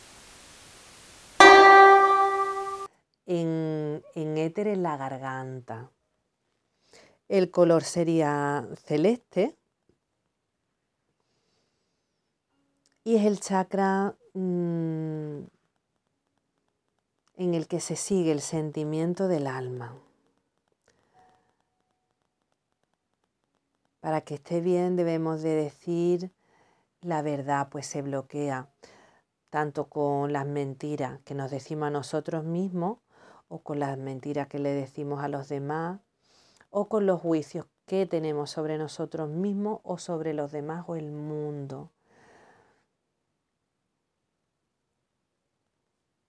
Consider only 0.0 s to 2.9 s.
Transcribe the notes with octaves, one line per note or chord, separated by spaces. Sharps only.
G4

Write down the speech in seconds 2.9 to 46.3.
en, en éter en la garganta. El color sería celeste y es el chakra mm, en el que se sigue el sentimiento del alma. Para que esté bien debemos de decir la verdad, pues se bloquea tanto con las mentiras que nos decimos a nosotros mismos o con las mentiras que le decimos a los demás o con los juicios que tenemos sobre nosotros mismos o sobre los demás o el mundo.